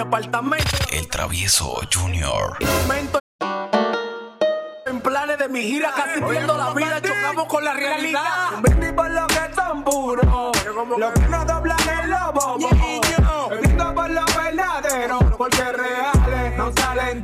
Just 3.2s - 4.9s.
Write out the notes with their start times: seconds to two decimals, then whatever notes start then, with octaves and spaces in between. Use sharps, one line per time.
3.41 G3 D4 F#4
3.73 A3 A#3 F#4 D5
3.93 A#4
4.41 D#5